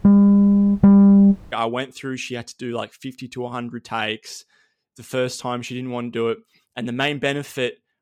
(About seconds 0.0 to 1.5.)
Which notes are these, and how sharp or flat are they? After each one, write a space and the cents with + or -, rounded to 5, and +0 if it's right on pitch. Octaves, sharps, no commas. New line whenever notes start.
G3 +45
G3 +25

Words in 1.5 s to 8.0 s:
I went through, she had to do like 50 to 100 takes. The first time she didn't want to do it. And the main benefit